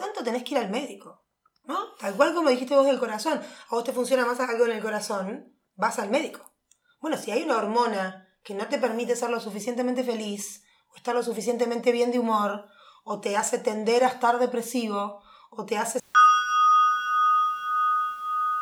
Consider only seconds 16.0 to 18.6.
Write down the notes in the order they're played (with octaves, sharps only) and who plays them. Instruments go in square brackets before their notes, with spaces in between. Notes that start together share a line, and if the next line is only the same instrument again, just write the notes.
[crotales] D#6 F#6